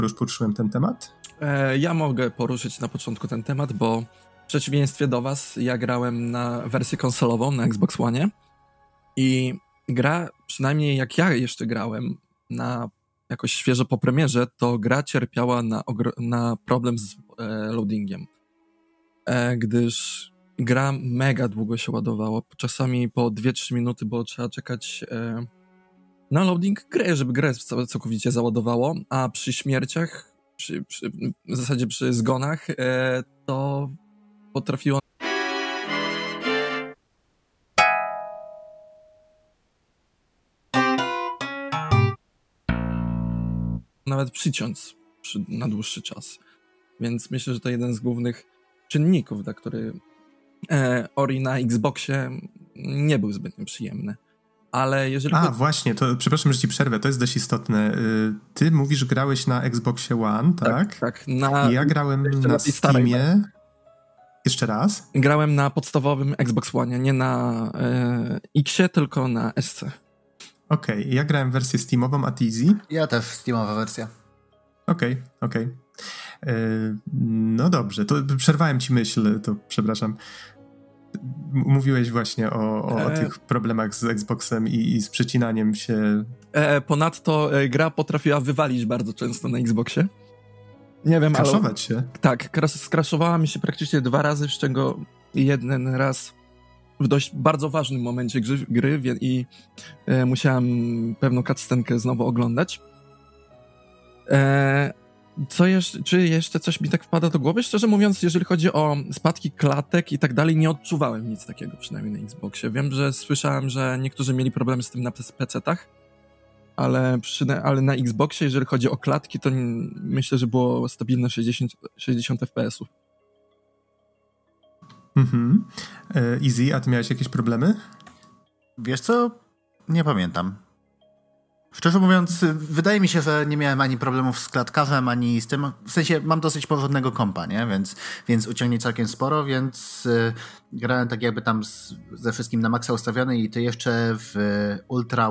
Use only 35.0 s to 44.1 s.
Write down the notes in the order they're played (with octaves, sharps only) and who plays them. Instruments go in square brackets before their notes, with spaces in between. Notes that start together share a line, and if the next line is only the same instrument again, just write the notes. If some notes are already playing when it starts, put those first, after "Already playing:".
[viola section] C#4 E4 F#4 G4 G#5 B5
E3 G#3 D4 B5 C6
D3 C4 A4 D5 F5 C6
[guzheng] D#5 E5 F#5 G#5 B5
[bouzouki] C4 G4 C5
F4 B4
C#4
[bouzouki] D#3 [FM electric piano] G#5 E6
[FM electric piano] G#2 B2 [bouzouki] G4
[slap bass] A#1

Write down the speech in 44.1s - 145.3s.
nawet przyciąć przy, na dłuższy czas. Więc myślę, że to jeden z głównych czynników, dla który e, Ori na Xboxie nie był zbytnio przyjemny. Ale jeżeli. A, właśnie, to przepraszam, że ci przerwę, to jest dość istotne. Y, ty mówisz, grałeś na Xboxie One, tak? Tak, tak. Na, ja grałem na Steamie. Jeszcze raz? Grałem na podstawowym Xbox One, nie na e, Xie, tylko na SC. Okej, okay. ja grałem wersję Steamową, a Easy? Ja też Steamowa wersja. Okej, okay, okej. Okay. E, no dobrze, to przerwałem ci myśl, to przepraszam. Mówiłeś właśnie o, o, o, e. tych problemach z Xboxem i, i z przecinaniem się. E, ponadto e, gra potrafiła wywalić bardzo często na Xboxie. Nie wiem, Kraszować ale... się? Tak, skraszowała mi się praktycznie dwa razy, z czego jeden raz w dość bardzo ważnym momencie gry, gry i e, musiałem pewną cutscenkę znowu oglądać. E, co jeszcze, czy jeszcze coś mi tak wpada do głowy? Szczerze mówiąc, jeżeli chodzi o spadki klatek i tak dalej, nie odczuwałem nic takiego, przynajmniej na Xboxie. Wiem, że słyszałem, że niektórzy mieli problemy z tym na PC-tach, ale, przy, ale na Xboxie, jeżeli chodzi o klatki, to myślę, że było stabilne 60, 60 FPS-ów. Mhm. E, easy, a ty miałeś jakieś problemy? Wiesz co? Nie pamiętam. Szczerze mówiąc, wydaje mi się, że nie miałem ani problemów z klatkarzem, ani z tym. W sensie mam dosyć porządnego kompa, nie? Więc, więc uciągnie całkiem sporo, więc y, grałem tak jakby tam z, ze wszystkim na maksa ustawiony i ty jeszcze w ultra